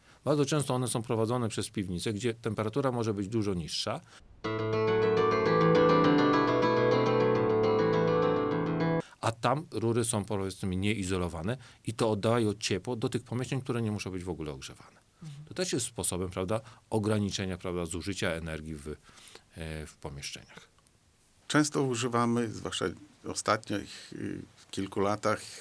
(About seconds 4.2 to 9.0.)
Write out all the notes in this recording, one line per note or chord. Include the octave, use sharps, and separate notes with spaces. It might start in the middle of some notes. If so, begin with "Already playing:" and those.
A2 E5
A2
A3 E5
F#3 F#5
F#2 E5
F#2 D5
A3 C5
E3 G4
E2
E2 D4
G3 C4
D3 C4
B2 D4
A3 E4
B2 E4
A3 E4
B2
B2 C4
A3 C4
F#3
A2
A2
G3 C4
E3 F#4
E2 E4
A3 D4
F#3 C4
C3
E2
E2
E3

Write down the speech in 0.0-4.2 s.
Bardzo często one są prowadzone przez piwnice, gdzie temperatura może być dużo niższa,